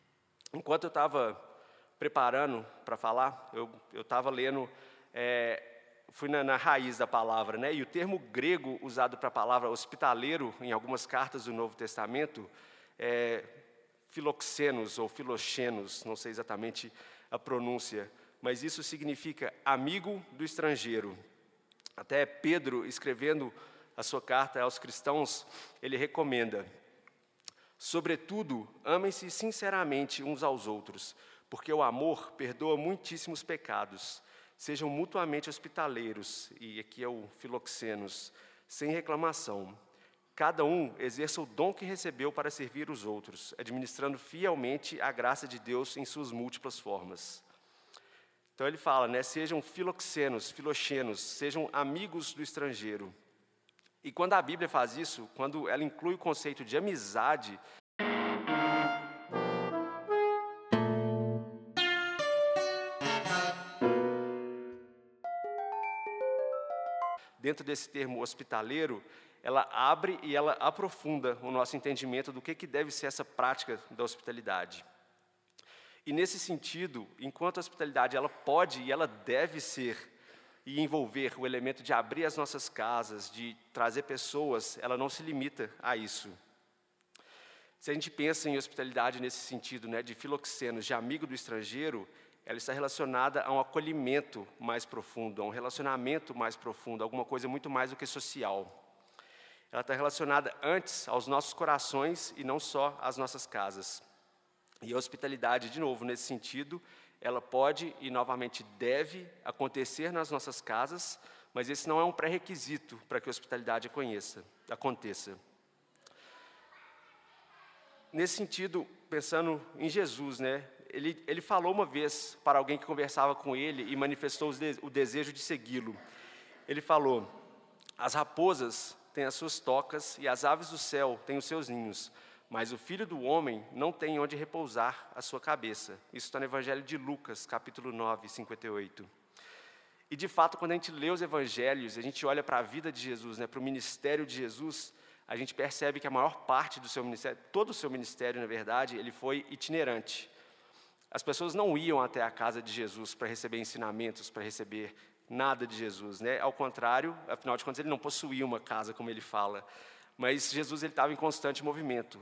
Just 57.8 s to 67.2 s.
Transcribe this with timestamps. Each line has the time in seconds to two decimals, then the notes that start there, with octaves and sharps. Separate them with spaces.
58.00 A#2 G#3
58.48 D3 D#3 F5
59.31 B2 F3 F#3 A#3 D4 G4
59.71 E4
60.08 G#4
60.72 A#2 A3
61.77 F4
62.19 D5
62.56 F#4
63.01 C#3 A3
63.25 F3 F#3
63.81 B2 A#3 F4 B4
65.24 F5
65.44 G#4
65.58 G5
65.72 A5
65.83 D7
66.06 G#4
66.21 C5
66.39 D5
66.53 E6
66.70 F5
66.86 F5
67.02 C6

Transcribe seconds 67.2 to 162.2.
dentro desse termo hospitaleiro, ela abre e ela aprofunda o nosso entendimento do que, que deve ser essa prática da hospitalidade. E nesse sentido, enquanto a hospitalidade ela pode e ela deve ser e envolver o elemento de abrir as nossas casas, de trazer pessoas, ela não se limita a isso. Se a gente pensa em hospitalidade nesse sentido, né, de filoxenos, de amigo do estrangeiro, ela está relacionada a um acolhimento mais profundo, a um relacionamento mais profundo, alguma coisa muito mais do que social. Ela está relacionada antes aos nossos corações e não só às nossas casas. E a hospitalidade, de novo, nesse sentido, ela pode e novamente deve acontecer nas nossas casas, mas esse não é um pré-requisito para que a hospitalidade conheça, aconteça. Nesse sentido, pensando em Jesus, né? ele, ele falou uma vez para alguém que conversava com ele e manifestou o desejo de segui-lo. Ele falou: As raposas têm as suas tocas e as aves do céu têm os seus ninhos, mas o filho do homem não tem onde repousar a sua cabeça. Isso está no Evangelho de Lucas, capítulo 9, 58. E de fato, quando a gente lê os evangelhos, a gente olha para a vida de Jesus, né, para o ministério de Jesus, a gente percebe que a maior parte do seu ministério, todo o seu ministério, na verdade, ele foi itinerante. As pessoas não iam até a casa de Jesus para receber ensinamentos, para receber nada de Jesus, né? Ao contrário, afinal de contas, ele não possuía uma casa, como ele fala. Mas Jesus estava em constante movimento.